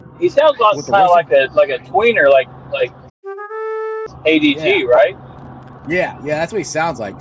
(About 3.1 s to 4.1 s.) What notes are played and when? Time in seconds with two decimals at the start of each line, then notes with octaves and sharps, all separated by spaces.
3.24 G4
3.37 G#4
3.49 A4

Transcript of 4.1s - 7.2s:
ADG, Yeah. right? Yeah, yeah, that's what he sounds like.